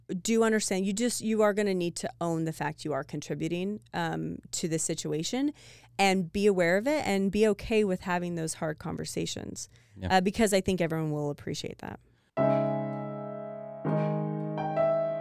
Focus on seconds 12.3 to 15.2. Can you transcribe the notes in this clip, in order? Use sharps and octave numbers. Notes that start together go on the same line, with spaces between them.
C#3 G#3 D#4 E5
D#3 G#3 D#4
G5
E5